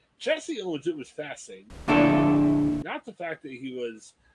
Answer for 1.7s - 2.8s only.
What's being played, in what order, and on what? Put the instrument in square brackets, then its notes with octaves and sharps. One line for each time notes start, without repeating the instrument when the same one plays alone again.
[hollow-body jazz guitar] A#2 D3 D4 E4 A4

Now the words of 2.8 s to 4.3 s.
Not the fact that he was